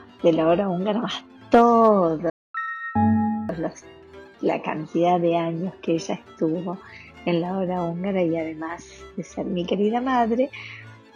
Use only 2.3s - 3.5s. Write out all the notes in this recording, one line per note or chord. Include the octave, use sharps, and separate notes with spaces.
E6 A#6
G2 A3 G#5